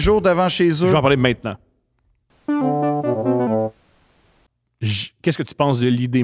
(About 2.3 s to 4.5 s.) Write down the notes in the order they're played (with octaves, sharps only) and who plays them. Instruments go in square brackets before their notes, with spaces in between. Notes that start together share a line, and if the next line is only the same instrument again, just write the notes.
[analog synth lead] D4
[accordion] D3 [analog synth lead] C4
[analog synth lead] D4
[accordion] B2 [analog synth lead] D4
[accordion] A2
[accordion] B2 [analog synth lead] C4
[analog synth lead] B3
[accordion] A2 [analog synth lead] A3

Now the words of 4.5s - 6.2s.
Qu'est-ce que tu penses de l'idée?